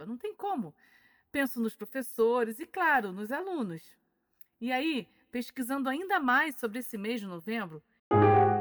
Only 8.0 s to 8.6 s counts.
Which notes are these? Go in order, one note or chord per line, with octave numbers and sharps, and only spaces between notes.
G#2 G#4
G4
F#4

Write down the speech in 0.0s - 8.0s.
Não tem como. Penso nos professores e, claro, nos alunos. E aí, pesquisando ainda mais sobre esse mês de novembro,